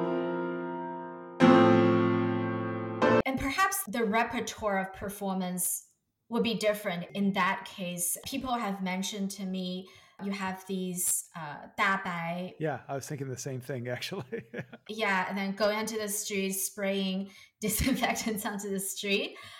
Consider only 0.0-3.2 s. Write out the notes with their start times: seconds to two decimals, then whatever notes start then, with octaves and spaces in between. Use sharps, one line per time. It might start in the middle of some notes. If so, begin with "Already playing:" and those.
Already playing: F3 C4 E4 A#4
1.40 A2 F3 C4
3.02 A#2 A3 D4 A4 C5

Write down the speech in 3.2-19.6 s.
And perhaps the repertoire of performance would be different in that case. People have mentioned to me you have these uh, dabai. Yeah, I was thinking the same thing actually. yeah, and then going into the street, spraying disinfectants onto the street